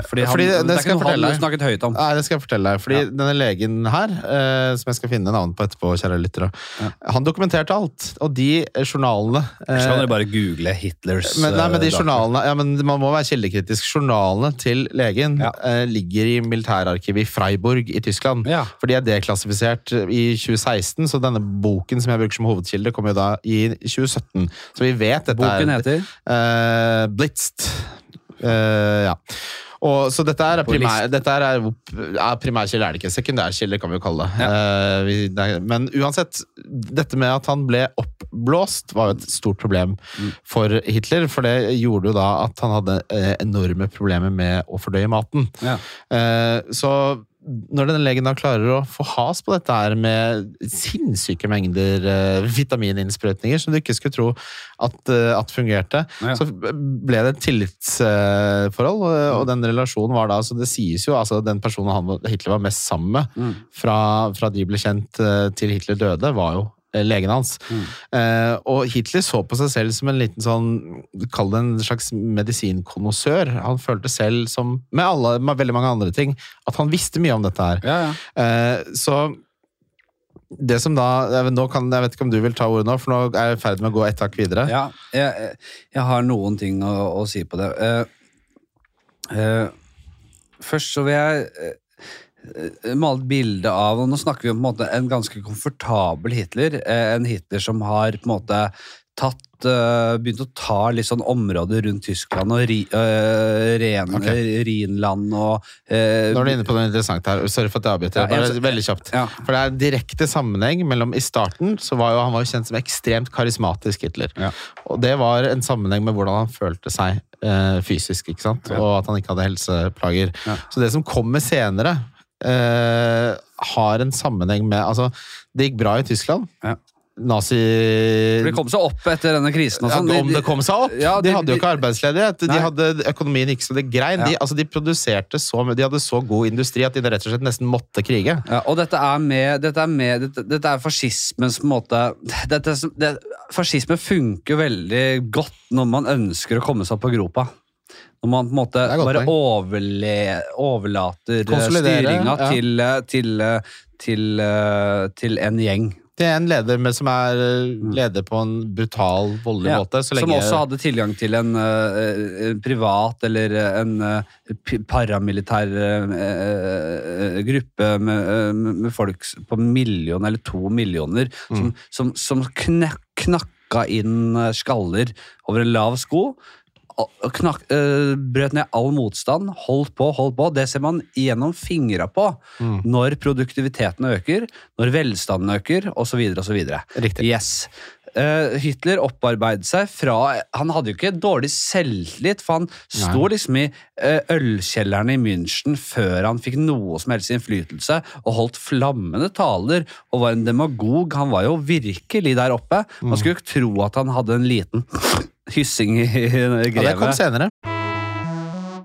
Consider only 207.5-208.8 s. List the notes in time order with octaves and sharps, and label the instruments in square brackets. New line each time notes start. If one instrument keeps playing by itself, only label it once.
[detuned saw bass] G#2 [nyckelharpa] E4
[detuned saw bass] G#2
E3
F#3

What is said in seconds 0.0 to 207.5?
Fordi han, Fordi det det, er ikke noe han snakket høyt om. Nei, det skal jeg fortelle deg. Fordi Ja. denne legen her, eh, som jeg skal finne navnet på etterpå, kjære lyttere, Ja. han dokumenterte alt. Og de journalene eh, Skal dere bare google Hitlers men, nei, men de eh, journalene, ja, men Man må være kildekritisk. Journalene til legen Ja. eh, ligger i militærarkivet i Freiburg i Tyskland. Ja. For de er deklassifisert i 2016, så denne boken som jeg bruker som hovedkilde, kom jo da i 2017. Så vi vet dette Boken er heter eh, Blitzt. Eh, ja. Og, så dette er, primær, dette er, er primærkilde, er det ikke. Sekundærkilde kan vi jo kalle det. Vi, er, men uansett, dette med at han ble oppblåst, var jo et stort problem Mm. for Hitler. For det gjorde jo da at han hadde eh, enorme problemer med å fordøye maten. ja. Uh, så når denne legen da klarer å få has på dette her med sinnssyke mengder uh, vitamininnsprøytninger som du ikke skulle tro at, uh, at fungerte, Ja. så ble det et tillitsforhold, eh, og den relasjonen var da Så det sies jo altså den personen han, Hitler var mest sammen med Mm. fra, fra de ble kjent til Hitler døde, var jo legen hans. Mm. Eh, og Hitler så på seg selv som en liten sånn Kall det en slags medisinkonnoissør. Han følte selv, som med, alle, med veldig mange andre ting, at han visste mye om dette her. Ja, ja. Eh, så det som da kan, jeg vet ikke om du vil ta ordet nå, for nå er jeg i ferd med å gå ett hakk videre. Ja, jeg, jeg har noen ting å, å si på det. Eh, eh, først så vil jeg eh, male et bilde av og Nå snakker vi om på en, måte, en ganske komfortabel Hitler. eh, en Hitler som har på en måte tatt eh, Begynt å ta litt sånn områder rundt Tyskland og ri, øh, Ren, okay. Rhinland og øh, Nå er du inne på noe interessant her. Sorry for at jeg avbryter. Ja, jeg- veldig kjapt. Ja. For det er en direkte sammenheng mellom I starten så var jo han var jo kjent som ekstremt karismatisk Hitler. Ja. Og det var en sammenheng med hvordan han følte seg øh, fysisk, ikke sant? Og at han ikke hadde helseplager. Så det som kommer senere, eh, har en sammenheng med Altså, det gikk bra i Tyskland. Ja. Nazi... For De kom seg opp etter denne krisen. Ja, sånn. Om det kom seg opp! Ja, de, de- hadde jo ikke arbeidsledighet. De hadde Økonomien gikk så det grein. Ja. De, altså, de produserte så de hadde så god industri at de rett og slett nesten måtte krige. Ja, og dette er med, dette er, med dette, dette er fascismens måte dette, det, Fascisme funker veldig godt når man ønsker å komme seg opp på gropa. Når man på en måte bare overle, overlater eh, styringa ja. til, eh, til, eh, til, til en gjeng. Det er en leder med, som er eh, leder på en brutal, voldelig Ja, måte. Så Som også hadde tilgang til en, en privat eller en paramilitær gruppe med, med folk på million eller to millioner som, som, som knakka inn skaller over en lav sko. Knakk, eh, brøt ned all motstand, holdt på, holdt på. Det ser man gjennom fingra på Mm. når produktiviteten øker, når velstanden øker, osv. osv. Riktig. Yes. Eh, Hitler opparbeidet seg fra Han hadde jo ikke dårlig selvtillit, for han sto liksom i ølkjellerne ølkjelleren i München før han fikk noe som helst innflytelse, og holdt flammende taler og var en demagog. Han var jo virkelig der oppe. Man skulle jo ikke tro at han hadde en liten hyssing i Greve. Ja, det kom senere.